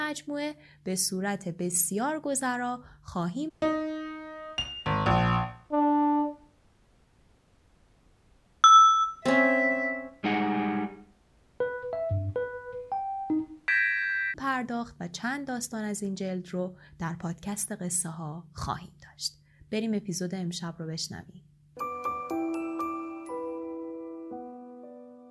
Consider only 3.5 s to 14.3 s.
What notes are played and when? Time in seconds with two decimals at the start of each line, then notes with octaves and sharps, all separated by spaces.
3.62 D#4
4.58 F7
4.86 G#1
5.06 A#1
5.72 D4
8.64 E6
9.25 C4 C#4 E5
10.24 G3 G#3 D#4 G#4 F#5
11.60 B4
11.93 E5
12.11 G2
12.36 B4
12.92 G5
13.30 D#4
13.68 G6 G#6 A#6 B6 D7 E7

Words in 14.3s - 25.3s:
پرداخت و چند داستان از این جلد رو در پادکست قصه ها خواهیم داشت. بریم اپیزود امشب رو بشنویم.